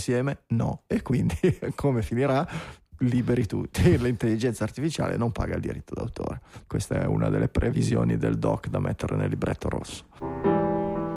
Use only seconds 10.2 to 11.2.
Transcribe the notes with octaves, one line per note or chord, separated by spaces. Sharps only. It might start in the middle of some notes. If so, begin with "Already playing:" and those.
Already playing: E2 C3 E3
G#2 E3 G3
E3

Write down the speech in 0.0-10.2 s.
assieme? No. E quindi come finirà? Liberi tutti, l'intelligenza artificiale non paga il diritto d'autore. Questa è una delle previsioni del doc da mettere nel libretto rosso.